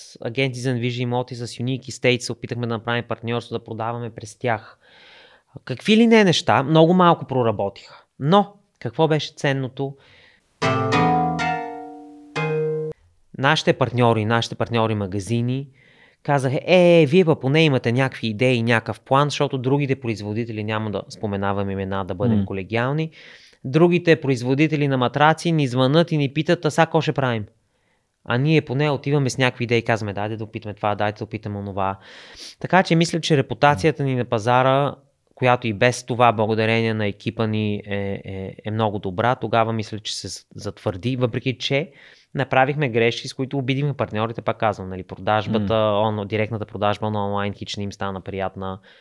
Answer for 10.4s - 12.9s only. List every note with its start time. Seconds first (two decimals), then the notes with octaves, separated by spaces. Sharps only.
10.62 A2 C3 A3 C4 E5 G5
10.92 E2 B3 D4 F4 A#4 D#5
11.39 A#4 F5 F#5 A5
12.36 D#3 C5 G#5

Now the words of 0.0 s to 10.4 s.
агенти за недвижими имоти, с Unique Estates, опитахме да направим партньорство, да продаваме през тях. Какви ли не неща, много малко проработиха. Но, какво беше ценното?